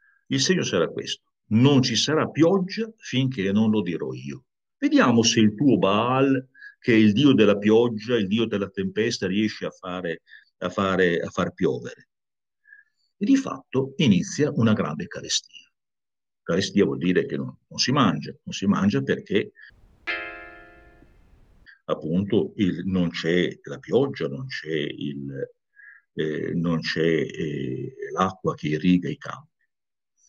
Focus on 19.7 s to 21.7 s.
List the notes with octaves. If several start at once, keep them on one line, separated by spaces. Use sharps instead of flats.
E4 F4 G#4 C5 D#5